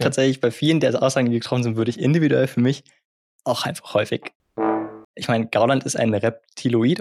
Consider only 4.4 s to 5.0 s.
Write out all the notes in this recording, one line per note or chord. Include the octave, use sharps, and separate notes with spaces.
A2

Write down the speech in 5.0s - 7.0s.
Ich meine, Gauland ist ein Reptiloid.